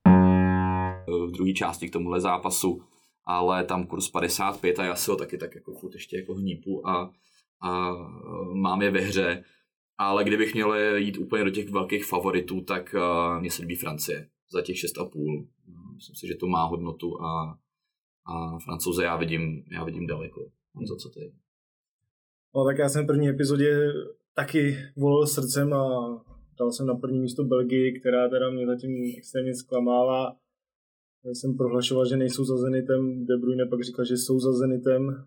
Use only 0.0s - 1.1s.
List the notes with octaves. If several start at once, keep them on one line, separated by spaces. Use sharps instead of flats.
F#2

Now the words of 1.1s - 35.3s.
v druhé části k tomuhle zápasu, ale tam kurz 55 a já si ho taky tak jako furt ještě jako hnípu a a mám je ve hře, ale kdybych měl jít úplně do těch velkých favoritů, tak mně se líbí Francie za těch 6,5. Myslím si, že to má hodnotu a, a francouze já vidím, já vidím daleko. Za co ty? No tak já jsem v první epizodě taky volil srdcem a dal jsem na první místo Belgii, která teda mě zatím extrémně zklamává. Já jsem prohlašoval, že nejsou za Zenitem, De Bruyne pak říkal, že jsou za Zenitem